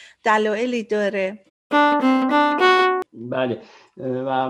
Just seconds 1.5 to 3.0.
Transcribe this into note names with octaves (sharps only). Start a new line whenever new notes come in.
D4
C4
D4
F#4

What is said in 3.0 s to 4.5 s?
بله. و